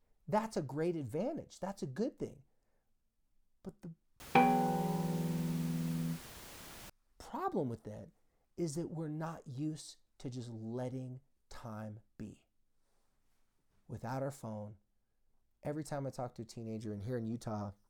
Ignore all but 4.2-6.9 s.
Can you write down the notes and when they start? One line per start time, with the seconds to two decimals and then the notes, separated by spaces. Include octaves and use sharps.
4.35 E2 F#3 B3 G#4 B4 G5